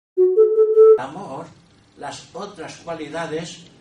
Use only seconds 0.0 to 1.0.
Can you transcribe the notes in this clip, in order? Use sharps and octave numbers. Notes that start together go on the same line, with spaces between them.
F#4
A4
A4
A4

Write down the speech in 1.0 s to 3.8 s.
amor, las otras cualidades